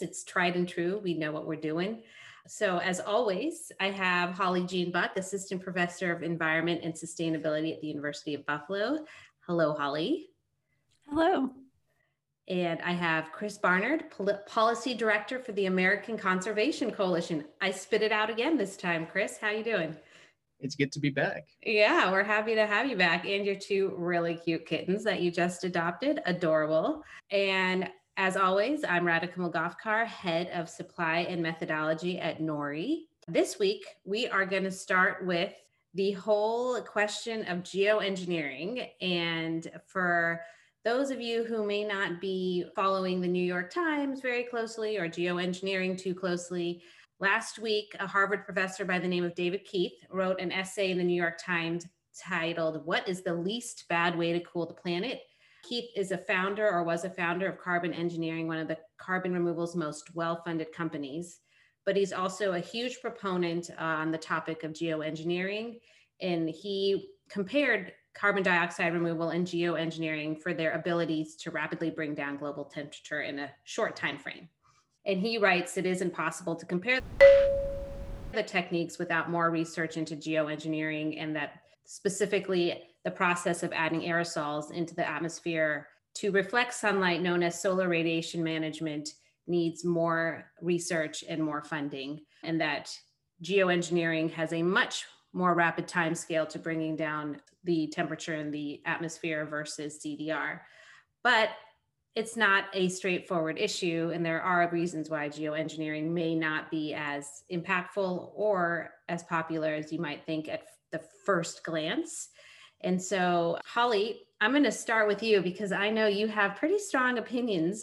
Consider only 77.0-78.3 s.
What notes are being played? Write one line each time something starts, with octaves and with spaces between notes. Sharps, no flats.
C#5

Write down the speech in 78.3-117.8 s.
the techniques without more research into geoengineering, and that specifically the process of adding aerosols into the atmosphere to reflect sunlight, known as solar radiation management, needs more research and more funding, and that geoengineering has a much more rapid time scale to bringing down the temperature in the atmosphere versus CDR. But it's not a straightforward issue, and there are reasons why geoengineering may not be as impactful or as popular as you might think at the first glance. And so, Holly, I'm going to start with you because I know you have pretty strong opinions